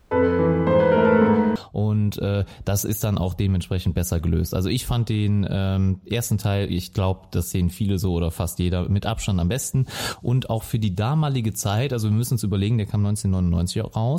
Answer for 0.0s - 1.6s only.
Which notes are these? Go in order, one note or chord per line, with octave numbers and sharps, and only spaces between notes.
F2 A4 B4
E3
G#2 C5
B4
A3 A#4
A4 B4
G#2